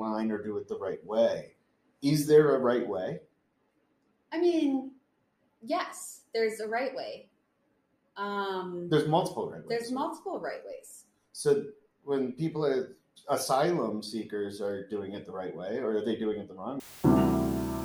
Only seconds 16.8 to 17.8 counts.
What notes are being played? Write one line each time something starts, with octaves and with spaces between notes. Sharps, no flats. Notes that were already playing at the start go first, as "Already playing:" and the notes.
D2 C3 E3 G3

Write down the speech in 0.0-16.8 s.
line or do it the right way, is there a right way? I mean, yes, there's a right way. Um, There's multiple right ways. there's multiple right ways. So when people are asylum seekers are doing it the right way, or are they doing it the wrong